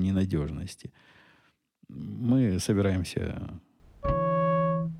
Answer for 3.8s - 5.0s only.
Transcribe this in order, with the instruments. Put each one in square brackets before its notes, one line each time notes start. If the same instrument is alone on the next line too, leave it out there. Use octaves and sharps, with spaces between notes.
[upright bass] D3 E3 [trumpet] C#5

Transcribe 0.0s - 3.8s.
ненадежности. Мы собираемся